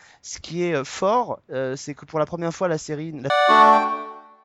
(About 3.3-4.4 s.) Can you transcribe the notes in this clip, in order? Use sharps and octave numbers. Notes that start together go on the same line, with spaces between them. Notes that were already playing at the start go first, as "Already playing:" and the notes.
Already playing: D5 F#5
A3 D4 F#4
G5